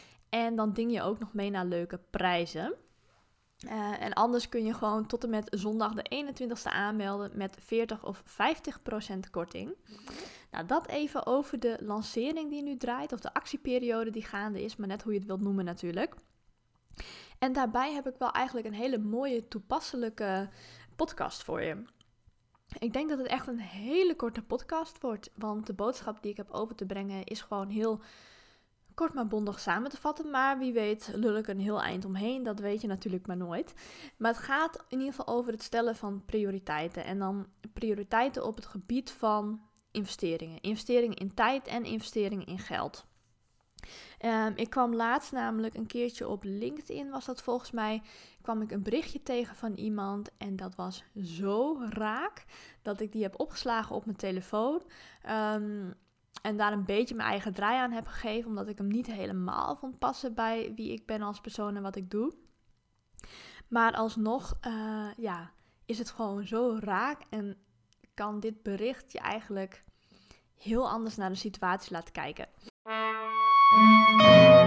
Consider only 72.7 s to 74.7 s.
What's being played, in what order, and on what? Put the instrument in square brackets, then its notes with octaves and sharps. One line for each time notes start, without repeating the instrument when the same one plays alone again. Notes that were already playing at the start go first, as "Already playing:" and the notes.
[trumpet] A3
C#6
[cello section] A3
[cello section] F2 B2 [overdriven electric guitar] D#5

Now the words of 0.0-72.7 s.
En dan ding je ook nog mee naar leuke prijzen. Uh, en anders kun je gewoon tot en met zondag de 21ste aanmelden met 40 of 50% korting. Nou, dat even over de lancering die nu draait, of de actieperiode die gaande is, maar net hoe je het wilt noemen natuurlijk. En daarbij heb ik wel eigenlijk een hele mooie toepasselijke podcast voor je. Ik denk dat het echt een hele korte podcast wordt, want de boodschap die ik heb over te brengen is gewoon heel kort maar bondig samen te vatten. Maar wie weet lul ik een heel eind omheen. Dat weet je natuurlijk maar nooit. Maar het gaat in ieder geval over het stellen van prioriteiten. En dan prioriteiten op het gebied van investeringen. Investeringen in tijd en investeringen in geld. Um, ik kwam laatst namelijk een keertje op LinkedIn, was dat volgens mij, kwam ik een berichtje tegen van iemand en dat was zo raak dat ik die heb opgeslagen op mijn telefoon. Um, en daar een beetje mijn eigen draai aan heb gegeven, omdat ik hem niet helemaal vond passen bij wie ik ben als persoon en wat ik doe. Maar alsnog, uh, ja, is het gewoon zo raak en kan dit bericht je eigenlijk heel anders naar de situatie laten kijken.